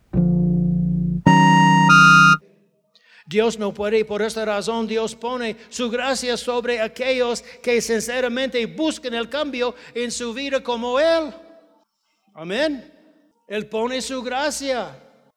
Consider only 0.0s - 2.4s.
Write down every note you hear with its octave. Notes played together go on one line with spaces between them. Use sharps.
A#1 D3 F3
D#3 F#3 C#4 A#5
D#6 F6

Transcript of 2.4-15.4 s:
Dios no puede y por esta razón Dios pone su gracia sobre aquellos que sinceramente buscan el cambio en su vida como Él. Amén. Él pone su gracia